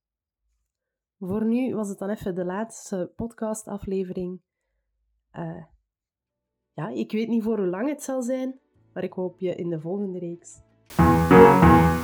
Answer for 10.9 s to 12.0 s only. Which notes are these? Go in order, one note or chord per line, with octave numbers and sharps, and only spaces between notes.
E2
C#3 F#3 A#3
E2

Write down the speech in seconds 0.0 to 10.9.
Voor nu was het dan even de laatste podcastaflevering. ja, ik weet niet voor hoe lang het zal zijn, maar ik hoop je in de volgende reeks